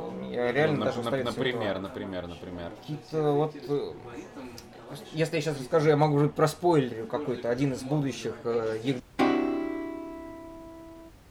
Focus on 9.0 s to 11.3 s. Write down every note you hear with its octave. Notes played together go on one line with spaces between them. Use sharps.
C4 D4 E4 F#4 G4 D#5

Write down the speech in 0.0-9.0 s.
я реально ну, даже всего например, например, например. Какие-то вот... э, Если я сейчас расскажу, я могу уже проспойлерю какой-то один из будущих э,